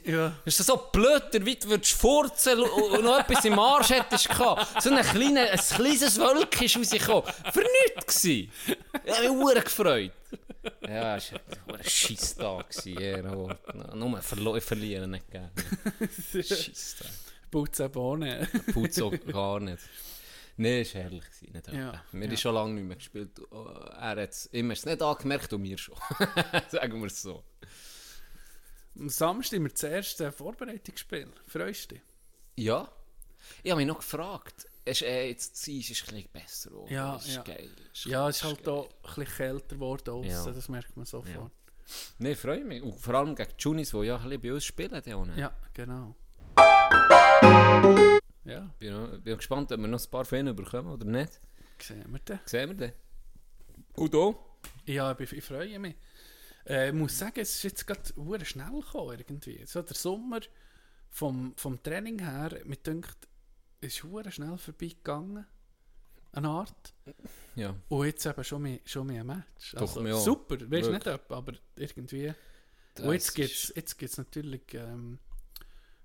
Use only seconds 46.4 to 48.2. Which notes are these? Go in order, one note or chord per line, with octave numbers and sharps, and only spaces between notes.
E5 G5 G#5 D6
E6 G6
C#5 D#5 F5 G5 B5 C6
G#2 F#3 C5 G#5 D#6 D#7
G3
G#4